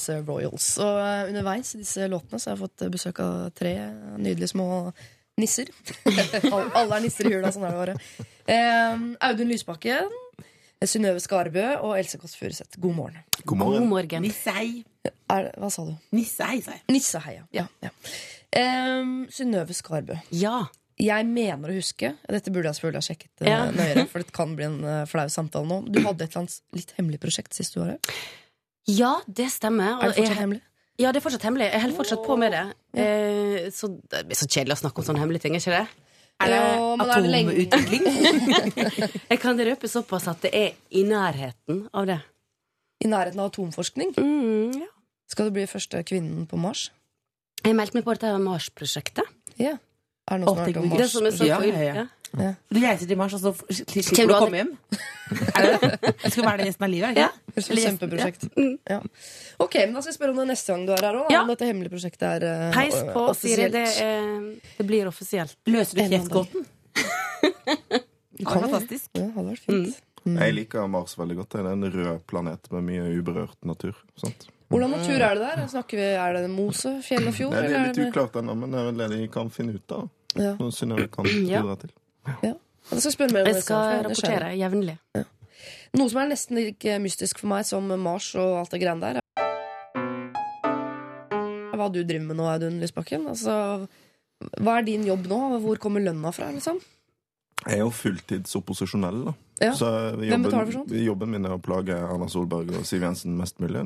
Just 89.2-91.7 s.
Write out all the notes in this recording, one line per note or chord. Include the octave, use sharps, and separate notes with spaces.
A4 D5 E5 G5
B2 C4
G#5
C3 D4 A4 D5 E5 D#6
G#3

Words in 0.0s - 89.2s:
eh, Royals. Og eh, underveis i disse låtene så har jeg fått besøk av tre nydelige små nisser. Alle er nisser i jula, sånn er det bare. Eh, Audun Lysbakken, Synnøve Skarbø og Else Kåss Furuseth. God morgen. God God morgen. morgen. Nissei. Er, hva sa du? Nissei, sa jeg. Nisseheia. Ja, ja. Eh, Synnøve Skarbø. Ja. Jeg mener å huske Dette burde jeg selvfølgelig ha sjekket eh, Ja. nøyere, for det kan bli en eh, flau samtale nå. Du hadde et eller annet litt hemmelig prosjekt sist du var her. ja, det stemmer. Er det fortsatt jeg- hemmelig? Ja, det er fortsatt hemmelig. Jeg holder fortsatt på med det. Eh, så det blir så kjedelig å snakke om sånne hemmelige ting, er ikke det? Er det Ja, atomutvikling? Jeg kan røpe såpass at det er i nærheten av det. I nærheten av atomforskning? Mm, ja. Skal du bli første kvinnen på Mars? Jeg meldte meg på dette Mars-prosjektet. Ja. Er det noen som har vært om mars? Det er så Ja, ja, ja. ja. Du reiser til Mars, og så slipper du å komme hjem? Er det? Det skal være det resten av livet? Ja. ikke? Det er et kjempeprosjekt. Ja. Ok, men Da skal jeg spørre om det neste gang du er her òg. Ja. Om dette hemmelige prosjektet er uh, Peis på, Siri. offisielt. Det, er, det blir offisielt. Løser du En det Ja, jo- fantastisk. Ja, det hadde vært fint. Jeg liker Mars veldig godt. Det er en rød planet med mye uberørt natur. Sant? Hvordan natur er det der? Snakker vi, Er det mose, fjell og fjord? Nei, det er litt uklart ennå, men det er vel det de kan finne ut av. Ja. Noe Synnøve kan Ja. bidra til. Ja. Jeg skal spørre mer om Jeg det skal jeg er nysgjerrig. rapportere jevnlig. Noe som er nesten like mystisk for meg som Mars og alt det greiene der,